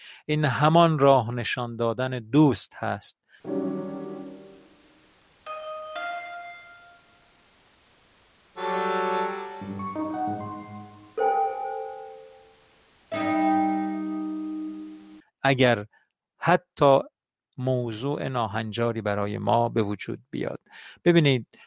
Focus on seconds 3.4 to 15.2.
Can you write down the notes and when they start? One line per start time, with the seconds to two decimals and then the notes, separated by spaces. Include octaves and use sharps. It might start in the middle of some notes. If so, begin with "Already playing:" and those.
3.44 D#3 E3 F#3 G3 C#4 D4
5.46 D#5
5.96 F5
8.57 F#3 G3 A4
9.61 G2
9.79 C#6
9.96 D#4
10.14 F#5
10.27 G#2
10.40 C6
11.18 A4 C5 G5 G#5
13.12 G3 D#4 E5